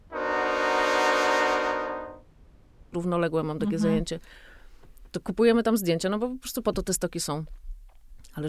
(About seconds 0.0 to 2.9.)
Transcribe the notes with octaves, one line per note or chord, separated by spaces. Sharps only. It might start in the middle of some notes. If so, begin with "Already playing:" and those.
B3 D4 D#4 F#4 A#4 C5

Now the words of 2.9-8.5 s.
równoległe mam takie Mhm. zajęcie, to kupujemy tam zdjęcia, no bo po prostu po to te stoki są. Ale